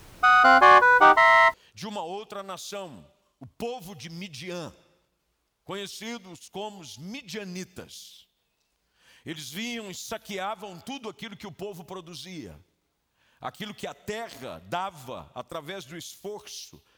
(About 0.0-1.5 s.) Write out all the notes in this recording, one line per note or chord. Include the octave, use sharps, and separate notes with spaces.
F#5 D#6
C4 F5 F#6
F#4 D5 G#5 C6
B4
D#4 G4 F#5
E5 A#5 C6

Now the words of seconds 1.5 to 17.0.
de uma outra nação, o povo de Midian, conhecidos como os midianitas. Eles vinham e saqueavam tudo aquilo que o povo produzia, aquilo que a terra dava através do esforço,